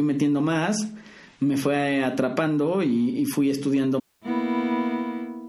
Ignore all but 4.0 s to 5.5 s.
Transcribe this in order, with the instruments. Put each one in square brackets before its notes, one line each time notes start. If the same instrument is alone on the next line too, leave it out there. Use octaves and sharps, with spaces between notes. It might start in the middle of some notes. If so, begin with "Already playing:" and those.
[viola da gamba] A#3 B3 E4